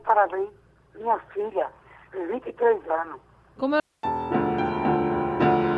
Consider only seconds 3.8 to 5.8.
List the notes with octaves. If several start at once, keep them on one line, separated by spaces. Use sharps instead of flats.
E1 A5
D2 D3 F3
E1 G5
D2 D3 F3
E1
D2 D3 F3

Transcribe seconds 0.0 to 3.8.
parabéns minha filha, 23 anos, Como é